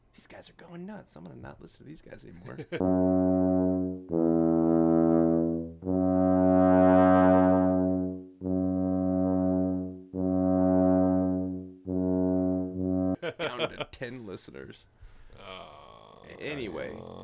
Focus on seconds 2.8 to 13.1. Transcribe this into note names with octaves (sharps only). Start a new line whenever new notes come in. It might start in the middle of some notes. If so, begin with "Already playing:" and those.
Already playing: F#2
E2
F#2
F#2
F#2
F#2
F#2